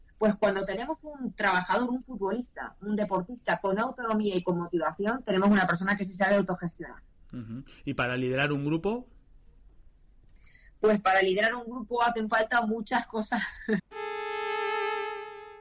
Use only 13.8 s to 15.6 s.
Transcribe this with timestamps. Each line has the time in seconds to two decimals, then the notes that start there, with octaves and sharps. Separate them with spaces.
13.94 G#4 A4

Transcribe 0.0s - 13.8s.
Pues cuando tenemos un trabajador, un futbolista, un deportista con autonomía y con motivación, tenemos una persona que se sabe autogestionar. Y para liderar un grupo, Pues para liderar un grupo hacen falta muchas cosas.